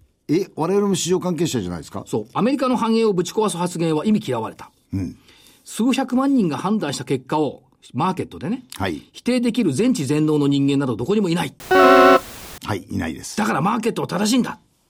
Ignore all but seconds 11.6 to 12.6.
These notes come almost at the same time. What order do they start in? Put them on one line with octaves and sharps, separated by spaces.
F#4 C#4 E5 C4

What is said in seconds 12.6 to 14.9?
はい、いないです。だからマーケットは正しいんだ。